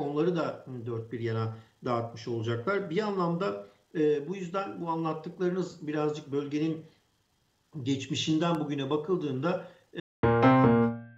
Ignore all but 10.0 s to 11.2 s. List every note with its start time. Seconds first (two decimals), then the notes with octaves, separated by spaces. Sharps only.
10.23 A#2 A#3
10.43 C3 C4
10.64 A#2 A#3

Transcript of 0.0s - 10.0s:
Onları da dört bir yana dağıtmış olacaklar. Bir anlamda e, bu yüzden bu anlattıklarınız birazcık bölgenin geçmişinden bugüne bakıldığında